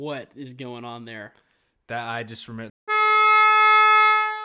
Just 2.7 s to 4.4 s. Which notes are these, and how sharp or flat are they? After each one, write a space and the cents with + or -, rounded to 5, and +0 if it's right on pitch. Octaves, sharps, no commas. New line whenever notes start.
A4 -45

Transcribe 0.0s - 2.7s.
what is going on there. That I just remember.